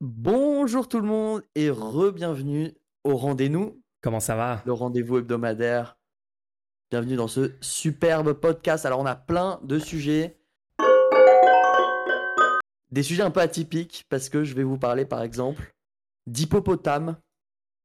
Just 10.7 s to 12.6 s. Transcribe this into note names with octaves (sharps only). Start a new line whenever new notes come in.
D#4 G#4 C5 C#6
D#4 G#4 C5 G#5
F#5
F#4 C#5 F#5
A#5
C#6
F#4 C#5 C#6
F#4 C#5
F#4 C#5 D#6